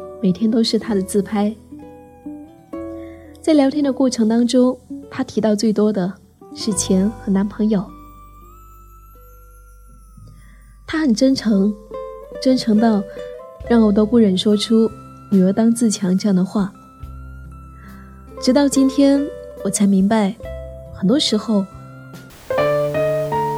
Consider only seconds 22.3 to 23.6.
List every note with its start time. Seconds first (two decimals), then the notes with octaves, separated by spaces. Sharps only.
22.50 C5
22.58 D3 D5
22.94 D3 D#5
23.32 A3 A#5